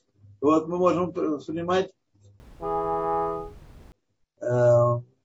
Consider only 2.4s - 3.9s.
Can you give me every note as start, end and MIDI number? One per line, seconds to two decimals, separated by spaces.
2.61 3.46 52
2.61 3.50 68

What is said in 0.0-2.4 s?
Вот мы можем воспринимать.